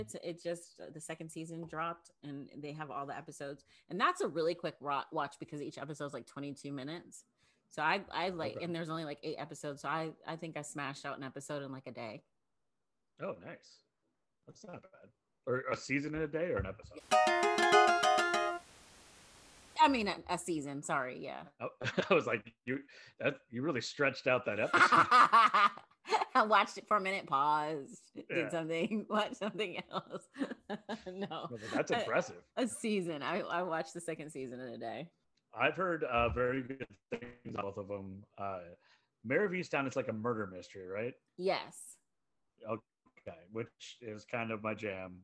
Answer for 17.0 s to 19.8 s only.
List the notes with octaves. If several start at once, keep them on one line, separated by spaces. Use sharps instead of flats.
D#5 F#5 A#5
F4
G#4
F4 G#5
G#4 D#5 F#5
G#4 F5
F4 D#5 F#5
F4 F5
G#4 D#5